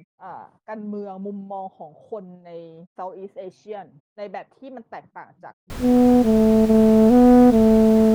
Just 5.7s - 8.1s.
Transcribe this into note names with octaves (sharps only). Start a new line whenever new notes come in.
B3
A3
A3
B3
A3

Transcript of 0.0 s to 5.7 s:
อ่าการเมืองมุมมองของคนใน Southeast Asian ในแบบที่มันแตกต่างจาก